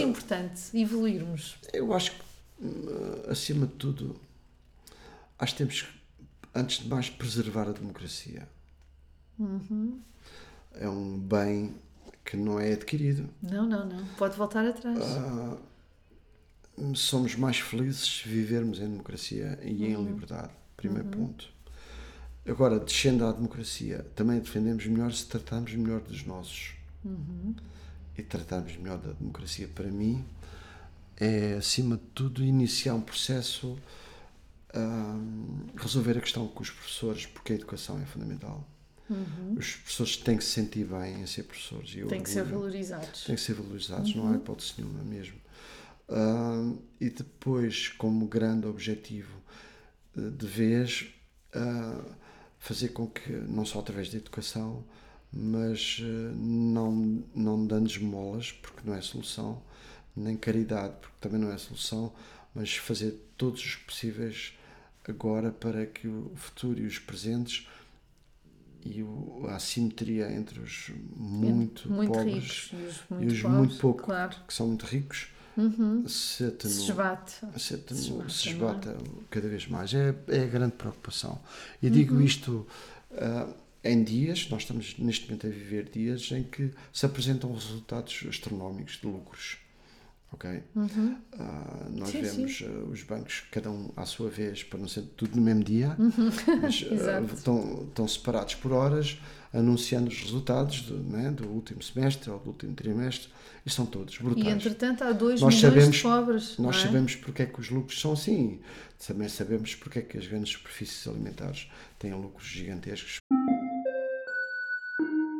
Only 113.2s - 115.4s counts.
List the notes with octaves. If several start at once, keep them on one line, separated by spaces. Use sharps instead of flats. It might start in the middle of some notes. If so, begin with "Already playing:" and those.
C4
F5
C5
F#6
D#4